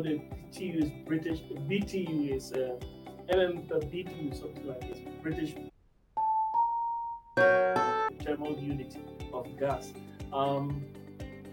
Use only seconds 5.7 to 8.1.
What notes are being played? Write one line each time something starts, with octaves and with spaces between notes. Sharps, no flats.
A5
A#5
F#3 A#4 G6
A4